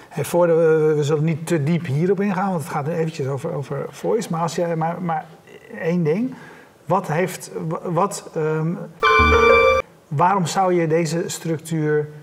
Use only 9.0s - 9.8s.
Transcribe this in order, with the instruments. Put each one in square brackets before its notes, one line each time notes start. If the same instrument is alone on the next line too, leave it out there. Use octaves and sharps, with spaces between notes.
[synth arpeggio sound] A4 C6 F#6 [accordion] D6
[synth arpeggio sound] D#2
A4 A#4
C5